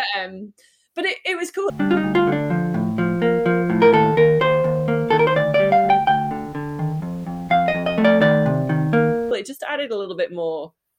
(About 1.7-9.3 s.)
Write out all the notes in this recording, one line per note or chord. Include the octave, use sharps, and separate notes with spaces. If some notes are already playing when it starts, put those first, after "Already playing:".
Already playing: D2
G3 D4
F4
D#4
D2
F4
D3
D4
F3
A2
F3
A#3
F3
A2
A#4
D#2 A4
D#2 A#4
D#2 C5
D#2
A#3
D#3 A4
A#4
C5
D2 D5
D5
G3
F5
D2
G5
D2 G5
D3
D3
D#3
F2
F2
F2 F5
D#5
F2
D#5
A3
D5
D#3 D5
C3
D#3
A#3